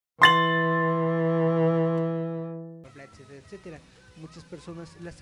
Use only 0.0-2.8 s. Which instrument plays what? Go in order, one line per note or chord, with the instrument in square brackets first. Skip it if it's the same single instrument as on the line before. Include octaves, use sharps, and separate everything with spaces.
[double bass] E3 [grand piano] C6 A6 F#7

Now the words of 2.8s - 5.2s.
bla, bla, etcétera, etcétera. Muchas personas las